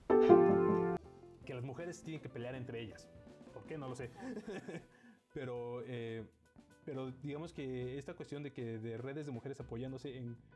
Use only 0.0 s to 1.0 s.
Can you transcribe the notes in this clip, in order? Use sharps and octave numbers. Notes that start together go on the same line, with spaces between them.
B3 G4 A4
F3 F4 G4
F3
F3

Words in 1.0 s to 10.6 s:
que las mujeres tienen que pelear entre ellas. ¿Por qué? No lo sé. pero, pero digamos que esta cuestión de que de redes de mujeres apoyándose en,